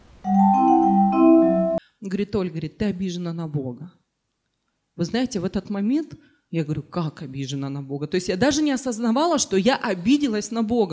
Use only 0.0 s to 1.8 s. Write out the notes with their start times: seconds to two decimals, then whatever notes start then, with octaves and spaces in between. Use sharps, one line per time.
0.24 G3 F#5
0.34 G5
0.39 A5
0.54 C4 E4 G5
0.68 F#5
0.83 G3 G5
1.12 C4 E4 E5
1.42 F#3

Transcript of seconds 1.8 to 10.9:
Говорит, Оль, говорит, ты обижена на Бога. Вы знаете, в этот момент я говорю, как обижена на Бога? То есть я даже не осознавала, что я обиделась на Бога.